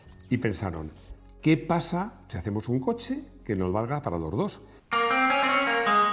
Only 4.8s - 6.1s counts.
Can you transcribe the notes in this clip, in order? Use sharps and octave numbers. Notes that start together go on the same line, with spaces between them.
A#3
C4
C#4
C4
C#4
A#3
G#3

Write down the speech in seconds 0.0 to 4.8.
Y pensaron, ¿qué pasa si hacemos un coche que nos valga para los dos?